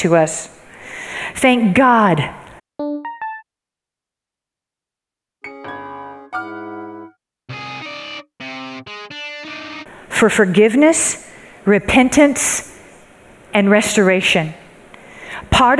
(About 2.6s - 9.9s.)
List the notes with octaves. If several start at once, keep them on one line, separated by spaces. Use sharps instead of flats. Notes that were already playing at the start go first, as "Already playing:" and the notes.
D4
A#5
A5
C#4 G#4 C#7
G1 B5 G#6
G#2 E4 F#5 D6 F6
C2 G#4
D#4 D5
C3
G#3
D4
D4 D#4